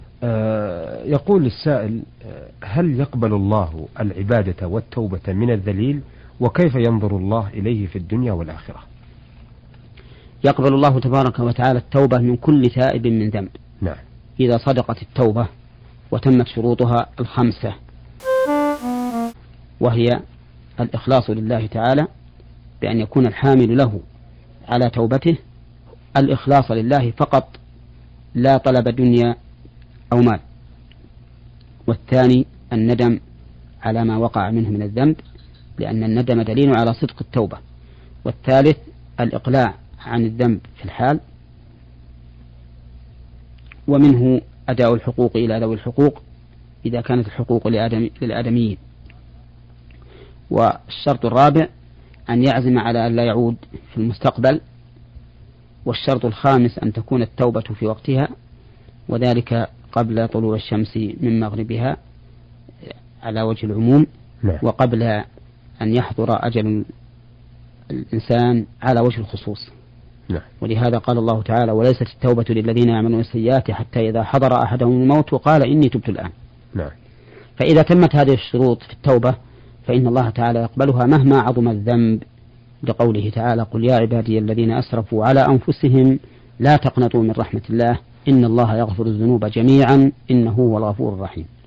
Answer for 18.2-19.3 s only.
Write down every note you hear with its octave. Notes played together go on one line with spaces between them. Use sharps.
C5
D4
B3
A#3